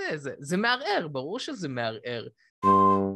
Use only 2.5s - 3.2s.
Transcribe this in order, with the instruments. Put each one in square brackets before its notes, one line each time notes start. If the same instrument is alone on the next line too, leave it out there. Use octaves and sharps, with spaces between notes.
[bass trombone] G2 [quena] C6